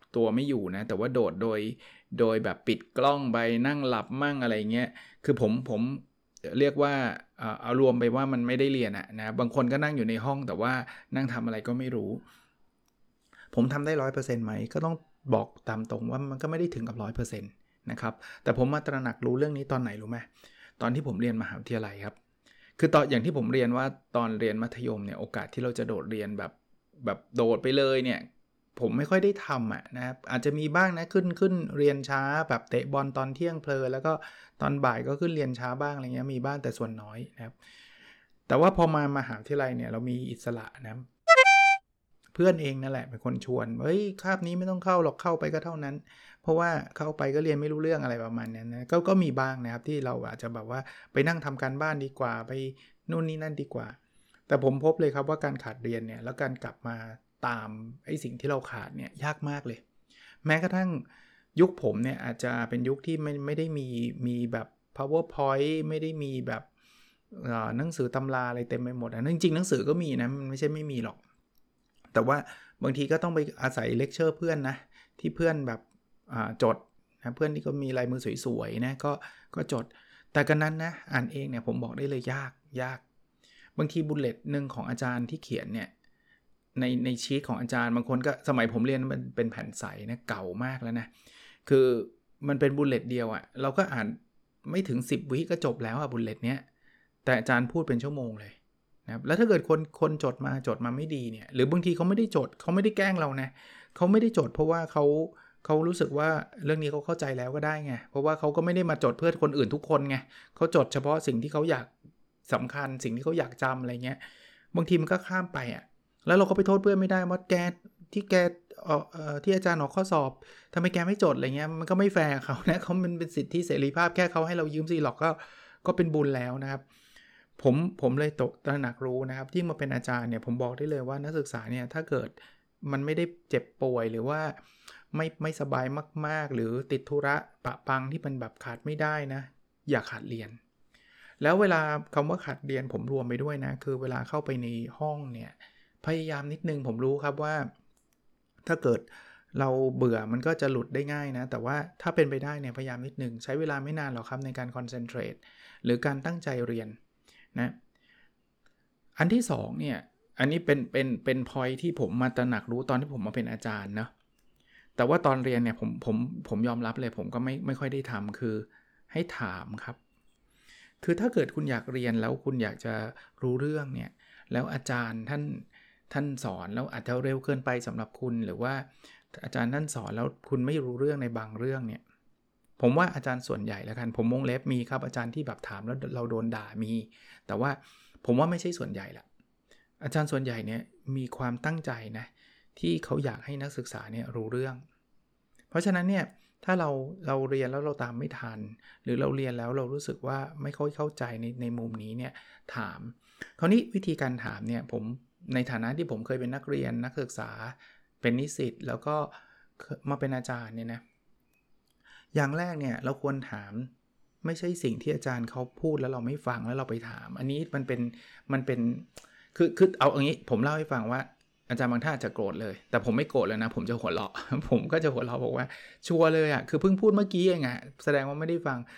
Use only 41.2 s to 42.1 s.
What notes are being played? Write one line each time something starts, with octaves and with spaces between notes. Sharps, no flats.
E5
C5
G5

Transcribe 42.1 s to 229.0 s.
เพื่อนเองนั่นแหละเป็นคนชวนเฮ้ยคาบนี้ไม่ต้องเข้าหรอกเข้าไปก็เท่านั้นเพราะว่าเข้าไปก็เรียนไม่รู้เรื่องอะไรประมาณนี้นะก็ก็มีบ้างนะครับที่เราอาจจะแบบว่าไปนั่งทำการบ้านดีกว่าไปนู่นนี่นั่นดีกว่าแต่ผมพบเลยครับว่าการขาดเรียนเนี่ยแล้วการกลับมาตามไอ้สิ่งที่เราขาดเนี่ยยากมากเลยแม้กระทั่งยุคผมเนี่ยอาจจะเป็นยุคที่ไม่ไม่ได้มี มีแบบ powerpoint ไม่ได้มีแบบ หนังสือตำราอะไรเต็มไปหมดนะจริงๆหนังสือก็มีนะมันไม่ใช่ไม่มีหรอกแต่ว่าบางทีก็ต้องไปอาศัยเลคเชอร์เพื่อนนะที่เพื่อนแบบจดนะเพื่อนที่ก็มีลายมือสวยๆนะก็ก็จดแต่กระนั้นนะอ่านเองเนี่ยผมบอกได้เลยยากยาก บางที bullet หนึ่งของอาจารย์ที่เขียนเนี่ย ในในชีตของอาจารย์บางคนก็สมัยผมเรียนมันเป็นแผ่นใสนะเก่ามากแล้วนะคือ มันเป็น bullet เดียวอะ่ะเราก็อ่าน ไม่ถึง 10 วิก็จบแล้วอะ bullet เนี้ย แต่อาจารย์พูดเป็นชั่วโมงเลยนะครับแล้วถ้าเกิดคนคนจดมาจดมาไม่ดีเนี่ยหรือบางทีเขาไม่ได้จดเขาไม่ได้แกล้งเรานะเขาไม่ได้จดเพราะว่าเขาเขารู้สึกว่าเรื่องนี้เขาเข้าใจแล้วก็ได้ไงเพราะว่าเขาก็ไม่ได้มาจดเพื่อคนอื่นทุกคนไงเขาจดเฉพาะสิ่งที่เขาอยากสำคัญสิ่งที่เขาอยากจำอะไรเงี้ยบางทีมันก็ข้ามไปอะ่ะแล้วเราก็ไปโทษเพื่อนไม่ได้ว่าแกที่แกเอ่อที่อาจารย์ออกข้อสอบทำไมแกไม่จดอะไรเงี้ยมันก็ไม่แฟร์เขานะเขามันเป็นสิทธิเสรีภาพแค่เขาให้เรายืมซีหลอกก็ก็เป็นบุญแล้วนะครับผมผมเลยตกตระหนักรู้นะครับที่มาเป็นอาจารย์เนี่ยผมบอกได้เลยว่านักศึกษาเนี่ยถ้าเกิดมันไม่ได้เจ็บป่วยหรือว่าไม่ไม่สบายมาก ๆ หรือติดธุระปะปังที่มันแบบขาดไม่ได้นะอย่าขาดเรียนแล้วเวลาคำว่าขาดเรียนผมรวมไปด้วยนะ คือเวลาเข้าไปในห้องเนี่ยพยายามนิดนึงผมรู้ครับว่าถ้าเกิดเราเบื่อมันก็จะหลุดได้ง่ายนะ แต่ว่าถ้าเป็นไปได้เนี่ยพยายามนิดนึง ใช้เวลาไม่นานหรอกครับในการคอนเซนเทรตหรือการตั้งใจเรียนนะ อันที่2เนี่ย อันนี้เป็นเป็นเป็นพอยที่ผมมาตระหนักรู้ตอนที่ผมมาเป็นอาจารย์เนาะแต่ว่าตอนเรียนเนี่ยผมผมผมยอมรับเลยผมก็ไม่ไม่ค่อยได้ทำคือให้ถามครับคือถ้าเกิดคุณอยากเรียนแล้วคุณอยากจะรู้เรื่องเนี่ยแล้วอาจารย์ท่านท่านสอนแล้วอาจจะเร็วเกินไปสำหรับคุณ หรือว่าอาจารย์ท่านสอนแล้วคุณไม่รู้เรื่องในบางเรื่องเนี่ยผมว่าอาจารย์ส่วนใหญ่แล้วกัน ผมมงเล็บมีครับอาจารย์ที่แบบถามแล้วเราโดนด่ามีแต่ว่าผมว่าไม่ใช่ส่วนใหญ่ละอาจารย์ส่วนใหญ่เนี่ยมีความตั้งใจนะที่เขาอยากให้นักศึกษาเนี่ยรู้เรื่องเพราะฉะนั้นเนี่ยถ้าเราเราเรียนแล้วเราตามไม่ทันหรือเราเรียนแล้วเรารู้สึกว่าไม่ค่อยเข้าใจในในมุมนี้เนี่ยถามคราวนี้วิธีการถามเนี่ยผมในฐานะที่ผมเคยเป็นนักเรียนนักศึกษาเป็นนิสิตแล้วก็มาเป็นอาจารย์เนี่ยนะอย่างแรกเนี่ยเราควรถามไม่ใช่สิ่งที่อาจารย์เขาพูดแล้วเราไม่ฟังแล้วเราไปถาม อันนี้มันเป็นมันเป็นคือคือเอาอย่างนี้ผมเล่าให้ฟังว่าอาจารย์บางท่านจะโกรธเลย แต่ผมไม่โกรธเลยนะ ผมจะหัวเราะผมก็จะหัวเราะบอกว่าชัวร์เลยอะ่ะคือเพิ่งพูดเมื่อกี้เองอะ่ะแสดงว่าไม่ได้ฟัง